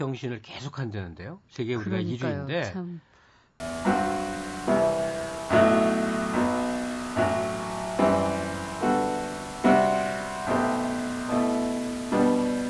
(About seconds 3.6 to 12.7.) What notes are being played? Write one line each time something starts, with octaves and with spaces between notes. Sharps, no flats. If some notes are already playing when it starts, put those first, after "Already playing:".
Already playing: E2
G2 F#3 C4 F#4
C2 C3 E3 G3
B1 A2 F#3 A3 E4
B1 B2 F#3
A1 A2 F#3
F#2 E3 G3 C4
D3 G3 B3 F#4 A4
C3 G3 C4 F#4
B1 B2 A3 C4 G4
B2 A3 E4
B2 G3 B3 D4